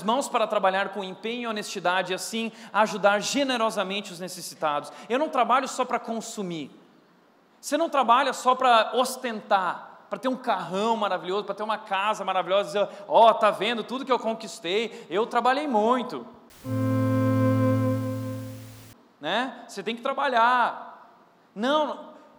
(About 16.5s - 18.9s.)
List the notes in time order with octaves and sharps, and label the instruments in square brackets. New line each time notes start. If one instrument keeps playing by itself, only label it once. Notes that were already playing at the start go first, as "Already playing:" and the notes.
[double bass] A2 C4